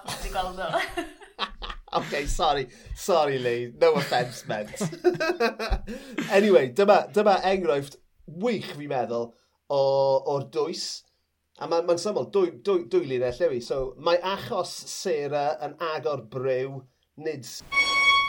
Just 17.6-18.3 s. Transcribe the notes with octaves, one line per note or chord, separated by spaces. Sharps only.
C#6